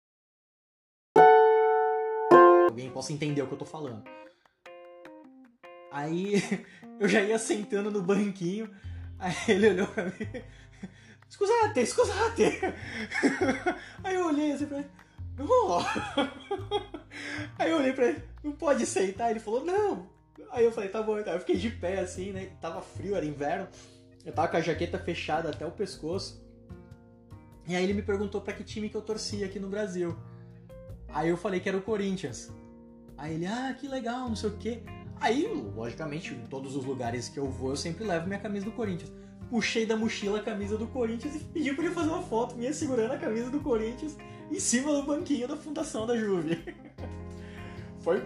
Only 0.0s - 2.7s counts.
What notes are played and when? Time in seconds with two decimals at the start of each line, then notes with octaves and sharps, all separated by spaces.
1.16 A4 F#5 C#6
2.31 F4 C5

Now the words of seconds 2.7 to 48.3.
alguém possa entender o que eu tô falando. Aí eu já ia sentando no banquinho. Aí ele olhou pra mim. Scusate, scusate! Aí eu olhei assim pra ele. Oh. Aí eu olhei pra ele, não pode sentar? Ele falou, não. Aí eu falei, tá bom, então. Eu fiquei de pé assim, né? Tava frio, era inverno. Eu tava com a jaqueta fechada até o pescoço. E aí ele me perguntou para que time que eu torcia aqui no Brasil. Aí eu falei que era o Corinthians. Aí ele, ah, que legal, não sei o quê. Aí, logicamente, em todos os lugares que eu vou, eu sempre levo minha camisa do Corinthians. Puxei da mochila a camisa do Corinthians e pedi pra ele fazer uma foto minha segurando a camisa do Corinthians em cima do banquinho da fundação da Juve. foi,